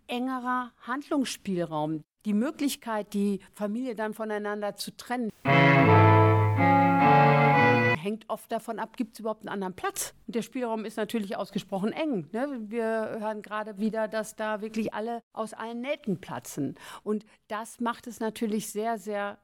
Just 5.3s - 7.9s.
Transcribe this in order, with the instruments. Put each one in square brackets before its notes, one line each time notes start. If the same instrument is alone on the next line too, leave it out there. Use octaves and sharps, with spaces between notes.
[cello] C#3 E3
[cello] G#2 [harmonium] E4 A4
[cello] F3 [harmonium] C#4
[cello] D3 A#3
A#2 B4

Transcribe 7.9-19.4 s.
hängt oft davon ab, gibt es überhaupt einen anderen Platz. Und der Spielraum ist natürlich ausgesprochen eng. Ne? Wir hören gerade wieder, dass da wirklich alle aus allen Nähten platzen. Und das macht es natürlich sehr, sehr